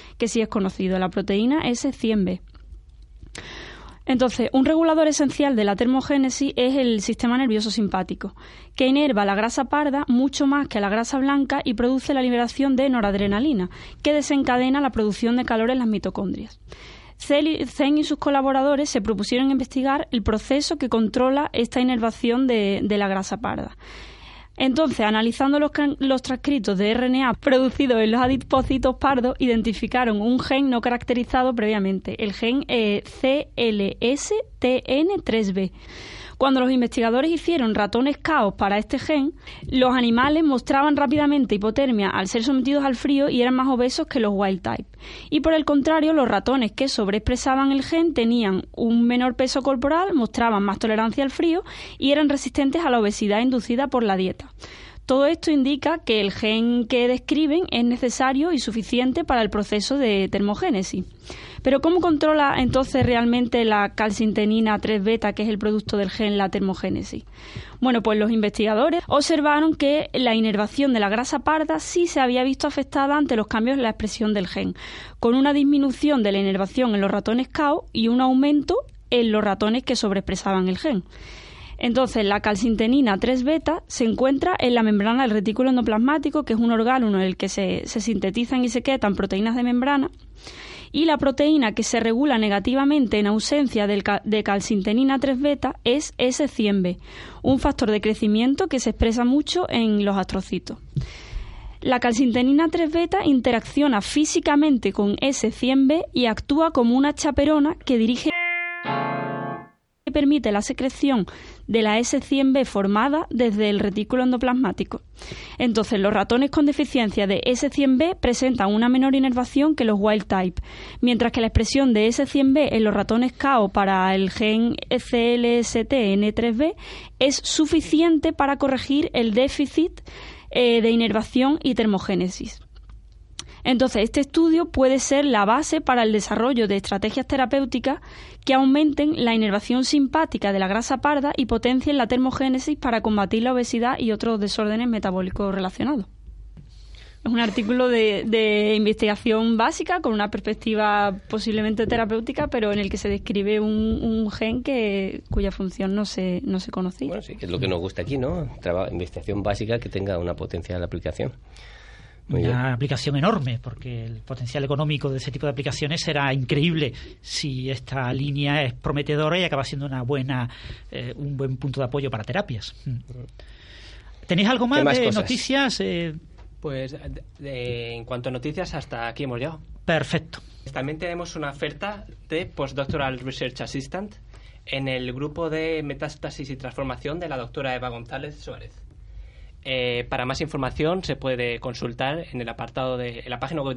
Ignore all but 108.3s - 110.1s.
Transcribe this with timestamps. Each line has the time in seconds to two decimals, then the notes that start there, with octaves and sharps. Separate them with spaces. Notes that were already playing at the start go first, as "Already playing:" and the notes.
Already playing: F4
108.85 E2 C#3 F3 A3 C#4